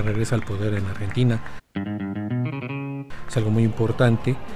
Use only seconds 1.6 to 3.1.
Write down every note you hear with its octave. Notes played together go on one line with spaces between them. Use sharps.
G2
G#2
G2
G#2
B2
D#3
C#3
B2
C#3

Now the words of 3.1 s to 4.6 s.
es algo muy importante.